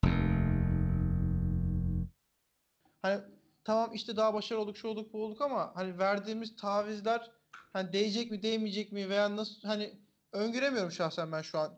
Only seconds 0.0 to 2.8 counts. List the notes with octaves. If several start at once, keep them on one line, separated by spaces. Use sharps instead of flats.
F1 D#2